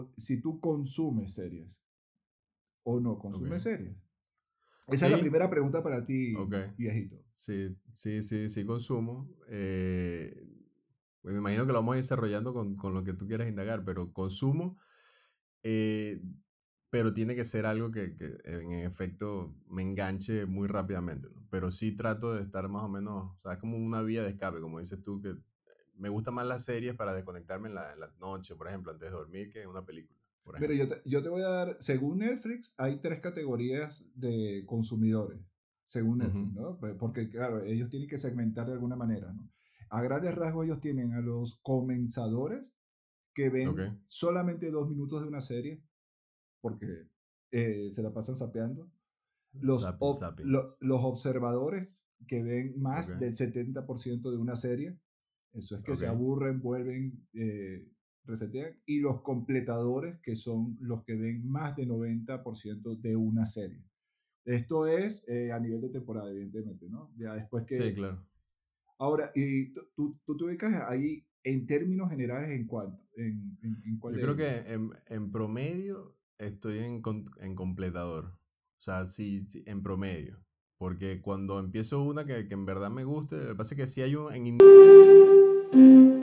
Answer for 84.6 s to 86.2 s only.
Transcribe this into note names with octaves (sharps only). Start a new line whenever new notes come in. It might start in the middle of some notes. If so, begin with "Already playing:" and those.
Already playing: G4
C4